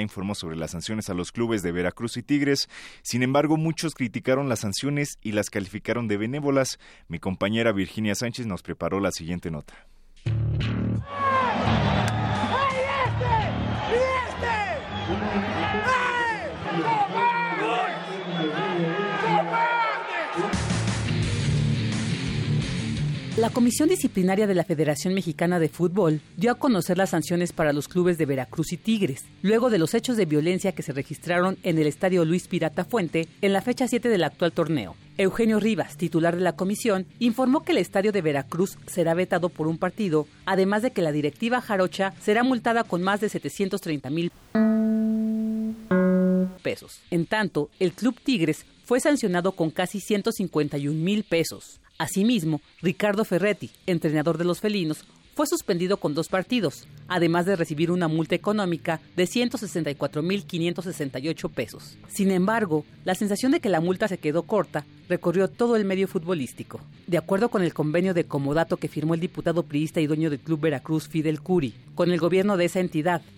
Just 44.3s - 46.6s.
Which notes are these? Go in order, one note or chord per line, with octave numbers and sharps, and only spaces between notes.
A3
F#3